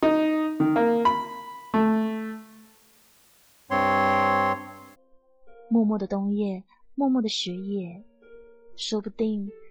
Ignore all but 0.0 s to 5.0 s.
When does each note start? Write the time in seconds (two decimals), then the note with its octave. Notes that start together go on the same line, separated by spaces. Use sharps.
0.02 D#4
0.60 D#3
0.76 A#3
1.05 B5
1.74 A3
3.71 G2 C4 C#5 C6